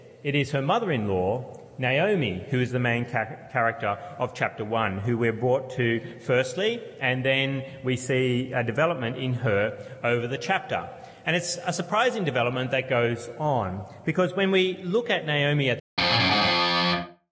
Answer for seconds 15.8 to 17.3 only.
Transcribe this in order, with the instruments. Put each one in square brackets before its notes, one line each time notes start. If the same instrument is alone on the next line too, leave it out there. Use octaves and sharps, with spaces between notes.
[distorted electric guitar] F2
A#2
F#2
G#2
F2